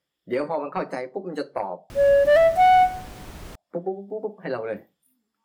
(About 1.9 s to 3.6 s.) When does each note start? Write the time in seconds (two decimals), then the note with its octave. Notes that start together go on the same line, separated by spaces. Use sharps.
1.96 C#5
2.26 D5
2.36 E5
2.57 F#5